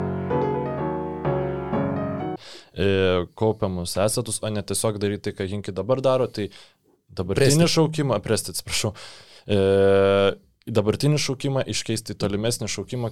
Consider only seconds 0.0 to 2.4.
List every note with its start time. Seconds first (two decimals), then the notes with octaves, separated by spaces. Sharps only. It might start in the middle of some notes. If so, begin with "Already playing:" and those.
Already playing: F#1 F#2 C#3 F#3
0.30 D#2 C#3 F#3 B4
0.42 G#4
0.54 B4
0.66 D#5
0.77 D#2 D#3 F#3 C#5
1.25 C#2 C#3 F#3 C#5
1.73 G#1 F#2 C#3 F#3 C#5
1.96 D#5
2.20 D#3 F#3 F#5